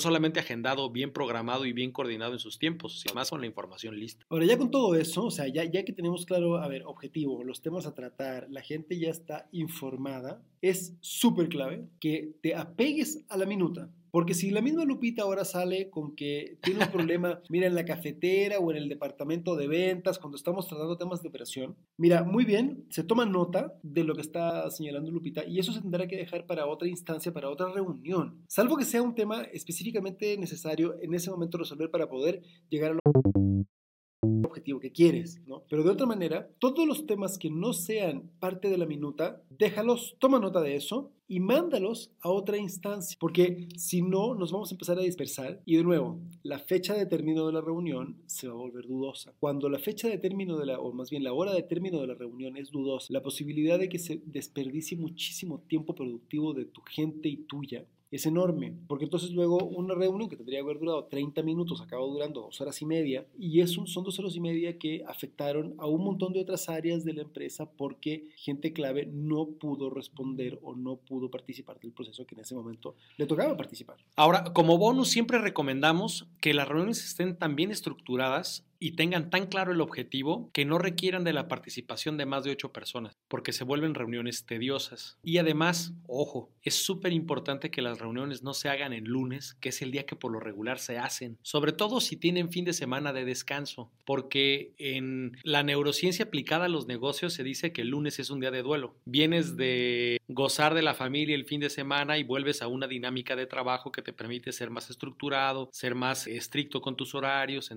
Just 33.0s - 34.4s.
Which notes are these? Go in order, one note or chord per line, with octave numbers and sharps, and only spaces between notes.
D3
C3
G2
G2
A2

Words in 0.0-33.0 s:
solamente agendado, bien programado y bien coordinado en sus tiempos, sino más con la información lista. Ahora, ya con todo eso, o sea, ya, ya que tenemos claro, a ver, objetivo, los temas a tratar, la gente ya está informada, es súper clave que te apegues a la minuta. Porque si la misma Lupita ahora sale con que tiene un problema, mira, en la cafetera o en el departamento de ventas, cuando estamos tratando temas de operación, mira, muy bien, se toma nota de lo que está señalando Lupita y eso se tendrá que dejar para otra instancia, para otra reunión. Salvo que sea un tema específicamente necesario en ese momento resolver para poder llegar al